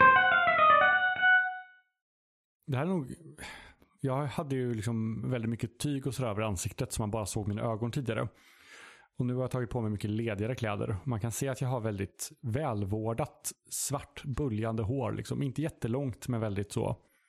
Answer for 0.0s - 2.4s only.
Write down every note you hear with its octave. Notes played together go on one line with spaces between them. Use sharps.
C5
F#5
F5
E5
D#5
D5
F#5
F#5
F#5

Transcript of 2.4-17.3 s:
Det här är nog... Jag hade ju liksom väldigt mycket tyg och sådär över ansiktet som man bara såg mina ögon tidigare. Och nu har jag tagit på mig mycket ledigare kläder. Man kan se att jag har väldigt välvårdat svart buljande hår. Liksom. Inte jättelångt men väldigt så